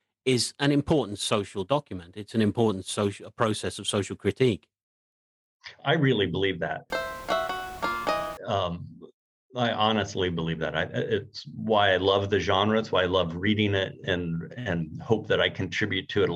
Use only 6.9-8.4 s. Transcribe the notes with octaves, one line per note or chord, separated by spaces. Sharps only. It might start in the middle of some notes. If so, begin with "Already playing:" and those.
C5 E5
F4 F#4 E5
F#4
A#3 F4
E3 D#5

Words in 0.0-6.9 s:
is an important social document. It's an important social process of social critique. I really believe that.